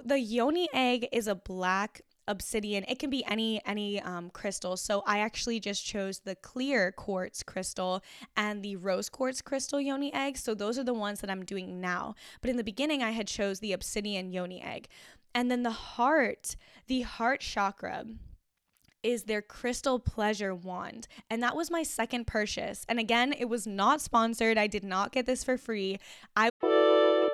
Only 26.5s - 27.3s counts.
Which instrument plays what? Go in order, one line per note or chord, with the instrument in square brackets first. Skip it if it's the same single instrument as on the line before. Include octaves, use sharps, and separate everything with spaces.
[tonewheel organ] E4 F#4 B4 [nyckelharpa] A4 D5